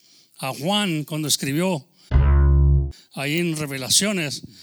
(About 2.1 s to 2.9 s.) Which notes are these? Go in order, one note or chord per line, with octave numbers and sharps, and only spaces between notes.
C#2 C#3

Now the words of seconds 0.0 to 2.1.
a Juan cuando escribió